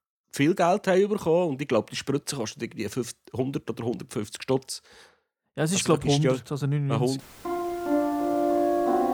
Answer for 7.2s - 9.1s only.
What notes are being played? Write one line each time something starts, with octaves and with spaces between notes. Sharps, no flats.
F4
D4
F3
C#5
B3 C4 F#4